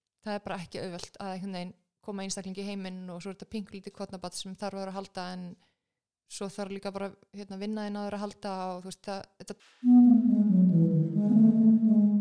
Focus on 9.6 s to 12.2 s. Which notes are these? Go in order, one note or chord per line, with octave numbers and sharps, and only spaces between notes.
B3
A3
G#3
F#3
E3
D#3
G#3
B3
A3
A3
G#3